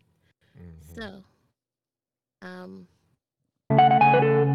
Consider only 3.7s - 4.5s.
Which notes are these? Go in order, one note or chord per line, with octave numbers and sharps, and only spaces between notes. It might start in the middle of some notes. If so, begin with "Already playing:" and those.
Already playing: C#3 A3
F#5
F#5
C#3 G#5
B4
A4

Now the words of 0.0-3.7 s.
Mhm. So, um,